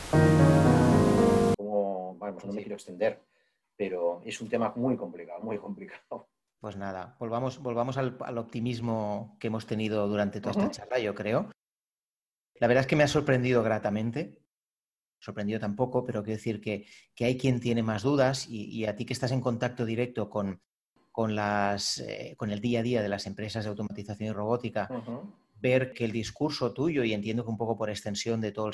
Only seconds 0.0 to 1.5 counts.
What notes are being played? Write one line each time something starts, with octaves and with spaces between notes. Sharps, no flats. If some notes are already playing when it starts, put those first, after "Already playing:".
F#1 F#2 D#3 F3 D#4
C#3 C#4
B2 B3
G#1 G#2 D#3 F#3 G#3
A#3